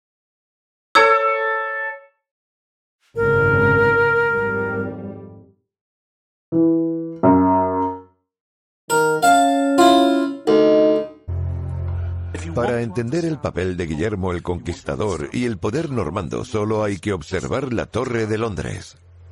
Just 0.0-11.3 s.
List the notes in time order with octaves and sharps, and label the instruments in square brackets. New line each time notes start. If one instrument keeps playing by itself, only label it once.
[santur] A4 C#5 [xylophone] E6 G#6
[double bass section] G#1 F#2 C#3 [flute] A#4
[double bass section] G#1 F2 G3
[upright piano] E3
F#2
[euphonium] D#3 [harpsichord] A#4
[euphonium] C#4 [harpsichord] F5 A5
[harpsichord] E4 F4
[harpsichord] D2 [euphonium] D#4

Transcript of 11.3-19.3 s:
Para entender el papel de Guillermo el Conquistador y el poder normando solo hay que observar la Torre de Londres.